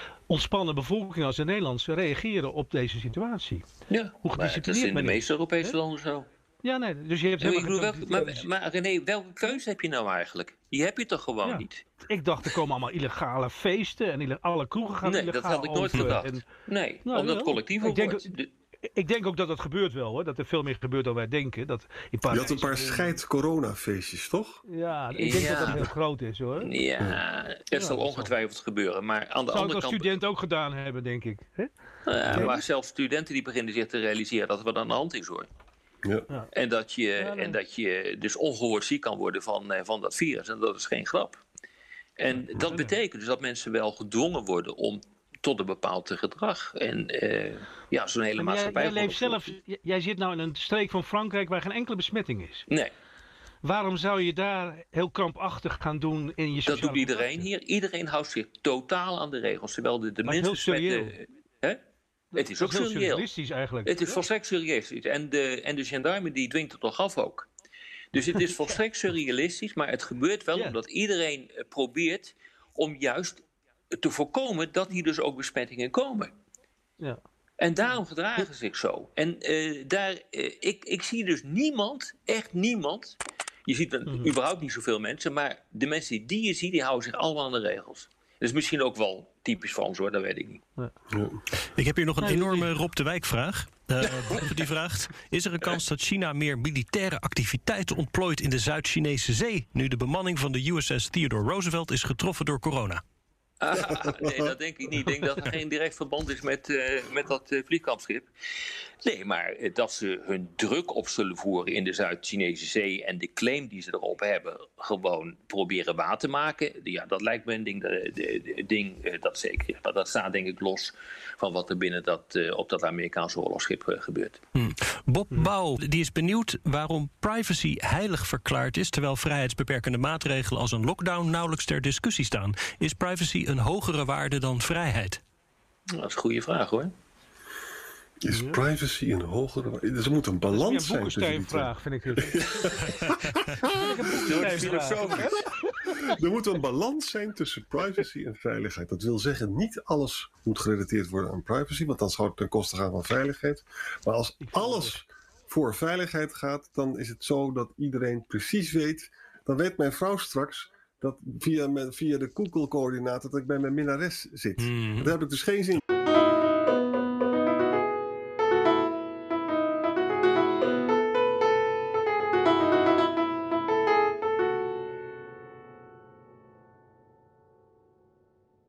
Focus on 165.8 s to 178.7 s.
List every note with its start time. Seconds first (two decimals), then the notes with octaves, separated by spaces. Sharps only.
165.89 F#4
166.06 D#4
166.14 E4
166.42 D#4
166.67 B3
166.94 B3
167.21 B3
167.33 D#4
167.47 E4
167.59 F#4
167.73 G#4
168.39 A4
168.51 F#4
168.65 E4
169.30 E4
169.48 D#4
169.84 E4
169.96 F#4
170.10 G#4
170.23 F#4
170.36 E4
170.62 B3
170.89 A4
171.15 B4
171.41 A4
171.94 A4
172.06 G#4
172.20 G#4
172.33 F#4
172.46 E4
172.60 D#4
172.72 F#4
172.86 E4
172.98 E4
173.17 E4
173.51 E4
173.68 A4
173.87 G#4
174.22 A4
174.39 F#4